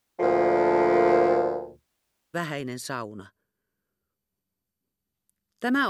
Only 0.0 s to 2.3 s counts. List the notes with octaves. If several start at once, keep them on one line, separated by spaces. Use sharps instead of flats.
D2 A#2 F3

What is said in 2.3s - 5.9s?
vähäinen sauna. Tämä